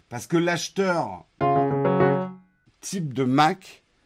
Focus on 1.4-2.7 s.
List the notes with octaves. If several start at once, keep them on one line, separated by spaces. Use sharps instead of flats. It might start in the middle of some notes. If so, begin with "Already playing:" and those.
C#3 F4
C#3
C#3
F#3
C#3 F#4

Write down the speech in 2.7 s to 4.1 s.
type de Mac,